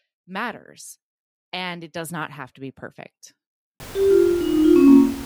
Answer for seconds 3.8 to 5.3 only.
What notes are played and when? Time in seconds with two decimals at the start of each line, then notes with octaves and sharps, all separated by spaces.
3.95 G4
4.11 F4
4.26 F4
4.41 D#4
4.53 D#4
4.64 F4
4.76 C#4
4.88 A#3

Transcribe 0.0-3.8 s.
matters and it does not have to be perfect.